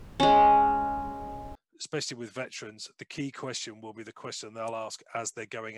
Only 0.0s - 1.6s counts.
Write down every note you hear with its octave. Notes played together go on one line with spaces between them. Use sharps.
G#3 C#4